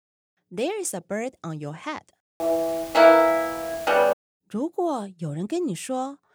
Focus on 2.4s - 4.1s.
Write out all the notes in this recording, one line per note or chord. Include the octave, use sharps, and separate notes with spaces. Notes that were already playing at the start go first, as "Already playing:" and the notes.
Already playing: E3
E3 A#3 E4
C#3 G3 B3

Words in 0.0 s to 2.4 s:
There is a bird on your head。